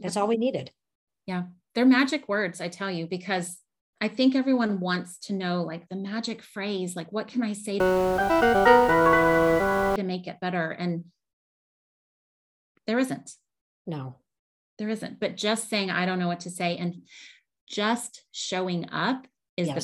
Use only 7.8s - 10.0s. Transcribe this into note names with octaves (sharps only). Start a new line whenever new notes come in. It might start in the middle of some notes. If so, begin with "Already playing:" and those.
Already playing: F#3 F#5
G3 G5
E4
A#3 F#5
G3
B3 A#4
E3 B4
C#5
B4
G3